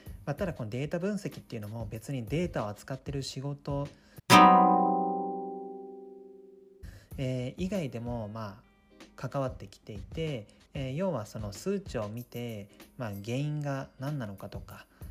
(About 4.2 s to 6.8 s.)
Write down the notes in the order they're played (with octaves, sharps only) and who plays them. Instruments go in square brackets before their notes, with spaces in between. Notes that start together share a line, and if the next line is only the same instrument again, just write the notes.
[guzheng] F#3 G3 B3 C4 D#4